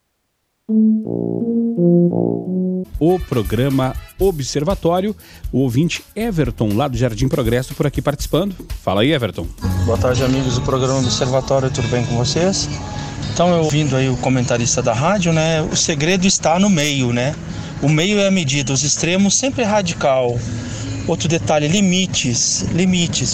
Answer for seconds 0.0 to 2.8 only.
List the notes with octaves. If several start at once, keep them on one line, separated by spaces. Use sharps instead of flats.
A3
A#1
A#3
F3
A#1
F#3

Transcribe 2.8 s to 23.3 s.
o programa Observatório. O ouvinte Everton, lá do Jardim Progresso, por aqui participando. Fala aí, Everton. Boa tarde, amigos do programa Observatório, tudo bem com vocês? Então, eu ouvindo aí o comentarista da rádio, né? O segredo está no meio, né? O meio é a medida, os extremos sempre é radical. Outro detalhe, limites, limites.